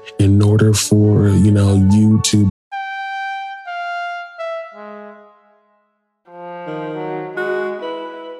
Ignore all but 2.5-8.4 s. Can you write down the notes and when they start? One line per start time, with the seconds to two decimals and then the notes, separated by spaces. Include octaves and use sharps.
2.73 G5
3.67 F5
4.39 E5
4.74 G#3
6.30 F3
6.67 D#3
6.97 F#3
7.37 G#3 F#4
7.82 E4 B4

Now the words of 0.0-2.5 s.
in order for, you know, you to